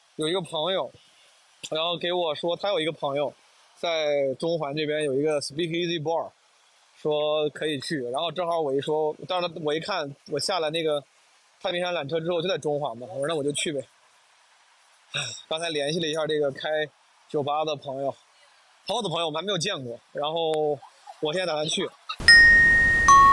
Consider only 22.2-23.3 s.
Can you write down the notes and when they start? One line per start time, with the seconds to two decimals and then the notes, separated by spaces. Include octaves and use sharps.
22.28 A#6
23.08 C#6